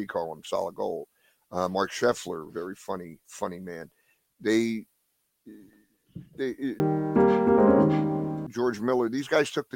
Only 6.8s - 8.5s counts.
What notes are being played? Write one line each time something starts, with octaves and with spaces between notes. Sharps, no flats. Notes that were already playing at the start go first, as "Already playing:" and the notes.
Already playing: D#3 G3
G3 A#3
G3 A#3
G#3 C4
A#3 C#4
D#3 G3